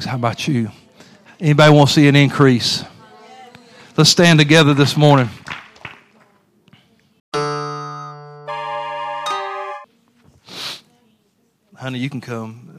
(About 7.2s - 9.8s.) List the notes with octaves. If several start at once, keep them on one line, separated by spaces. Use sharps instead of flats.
D3 D#6
D5 G#5 A#5 C6
G4 D#6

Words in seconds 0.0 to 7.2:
How about you? Anybody want to see an increase? Let's stand together this morning.